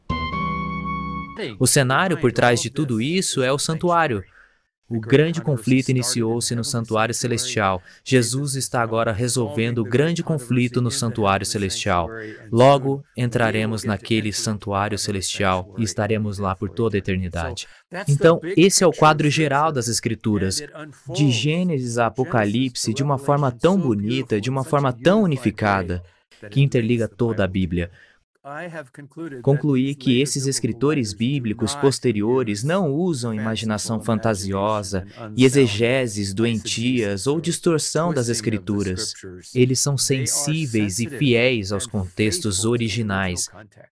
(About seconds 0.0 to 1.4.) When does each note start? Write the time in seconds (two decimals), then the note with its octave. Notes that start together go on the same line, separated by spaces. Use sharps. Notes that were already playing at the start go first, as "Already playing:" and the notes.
0.10 D#2 B3 C6
0.32 C#2 E3 G3 C#6
0.84 C#6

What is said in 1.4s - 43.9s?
O cenário por trás de tudo isso é o santuário. O grande conflito iniciou-se no santuário celestial. Jesus está agora resolvendo o grande conflito no santuário celestial. Logo entraremos naquele santuário celestial e estaremos lá por toda a eternidade. Então, esse é o quadro geral das Escrituras, de Gênesis a Apocalipse, de uma forma tão bonita, de uma forma tão unificada, que interliga toda a Bíblia. Concluí que esses escritores bíblicos posteriores não usam imaginação fantasiosa e exegeses doentias ou distorção das escrituras. Eles são sensíveis e fiéis aos contextos originais.